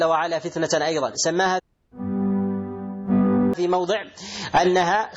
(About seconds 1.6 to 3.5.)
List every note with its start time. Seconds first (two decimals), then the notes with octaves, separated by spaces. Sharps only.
1.96 G2 G3 B3
3.08 G2 G3 B3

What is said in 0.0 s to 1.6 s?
وعلا فتنة أيضا. سماها